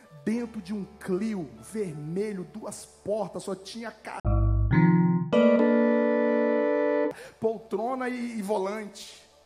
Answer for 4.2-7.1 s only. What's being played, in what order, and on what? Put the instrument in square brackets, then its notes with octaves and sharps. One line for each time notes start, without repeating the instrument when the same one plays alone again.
[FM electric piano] A1 G#2
C3 D#3 F3
[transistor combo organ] A3 B4 D5 [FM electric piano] A#3 D#5
[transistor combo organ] D4 A4 B4